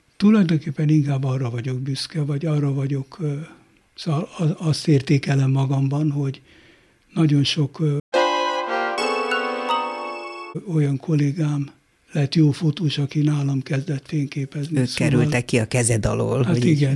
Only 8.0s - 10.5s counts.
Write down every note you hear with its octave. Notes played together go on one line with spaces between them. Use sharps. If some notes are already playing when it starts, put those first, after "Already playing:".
D4 F4 C5 G5 G#5 B5
A#3 G4
B3 C4 G#4 A4 C#6 E7
E6 F#6 F7
A#5 D#6 F#7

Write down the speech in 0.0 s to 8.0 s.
tulajdonképpen inkább arra vagyok büszke, vagy arra vagyok, szóval azt értékelem magamban, hogy nagyon sok